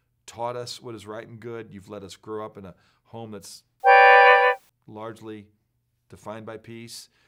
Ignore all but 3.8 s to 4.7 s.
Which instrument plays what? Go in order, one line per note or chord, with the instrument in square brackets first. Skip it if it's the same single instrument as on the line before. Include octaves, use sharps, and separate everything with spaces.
[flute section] B4 C#5 D5 G5